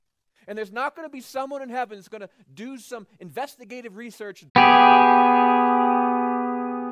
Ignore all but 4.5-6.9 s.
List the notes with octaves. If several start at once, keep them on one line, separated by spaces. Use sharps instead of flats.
B3 G4 G#4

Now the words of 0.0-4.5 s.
And there's not going to be someone in heaven that's going to do some investigative research